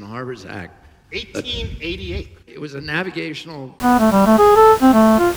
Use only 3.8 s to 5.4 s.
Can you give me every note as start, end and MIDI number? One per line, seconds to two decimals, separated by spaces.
3.83 3.99 59
3.99 4.09 57
4.12 4.24 55
4.26 4.37 57
4.38 4.56 68
4.56 4.73 69
4.82 4.93 60
4.93 5.18 57
5.19 5.29 65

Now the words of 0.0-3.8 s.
and Harbors Act. 1888. It was a navigational